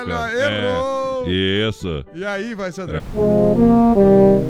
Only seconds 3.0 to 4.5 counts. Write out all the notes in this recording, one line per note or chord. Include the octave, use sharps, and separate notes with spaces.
C3 F3 G#3
A#3
C3 D#3 G3